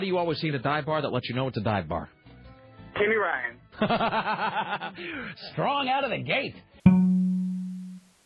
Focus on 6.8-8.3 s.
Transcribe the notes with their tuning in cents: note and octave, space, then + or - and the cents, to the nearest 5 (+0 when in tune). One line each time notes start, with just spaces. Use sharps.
F#3 -10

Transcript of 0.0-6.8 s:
you always see at a dive bar that lets you know it's a dive bar? Timmy Ryan. Strong out of the gate.